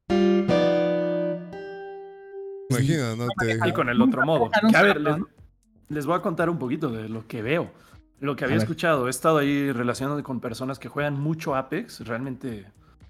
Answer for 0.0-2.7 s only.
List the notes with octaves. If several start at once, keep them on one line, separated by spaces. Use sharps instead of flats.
G3 F4
F3 B3 D#4 D5
G4